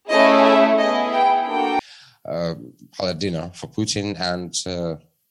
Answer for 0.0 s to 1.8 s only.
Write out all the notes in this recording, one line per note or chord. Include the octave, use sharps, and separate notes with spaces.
A3 C#4 E4 G#4 D#5
E5
B3 E4 G#4 D#5
G5
A#3 D4 F#4 A4 G5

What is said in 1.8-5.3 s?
uh, had a dinner for Putin and uh,